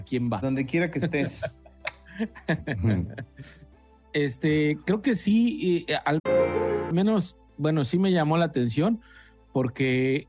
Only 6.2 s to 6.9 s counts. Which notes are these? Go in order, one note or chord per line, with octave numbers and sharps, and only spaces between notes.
F2 D3 F3 G#3 C5
A#4
A4
G#4